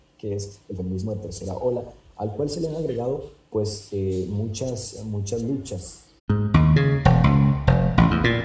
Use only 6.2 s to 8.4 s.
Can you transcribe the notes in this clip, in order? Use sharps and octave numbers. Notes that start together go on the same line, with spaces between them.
G#2
D#2
C#3
E1
C#2
F1
A1
E2
A#2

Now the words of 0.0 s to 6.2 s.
que es el feminismo de tercera ola, al cual se le han agregado pues eh, muchas, muchas luchas,